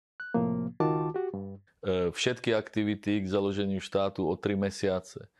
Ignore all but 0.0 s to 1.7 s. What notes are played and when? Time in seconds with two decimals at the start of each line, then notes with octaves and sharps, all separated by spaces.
0.20 F#6
0.34 C2 A2 C3 F3 A#3
0.80 C#2 D#3 F4 F#4 A5 D6
1.14 F#4 G4
1.34 G2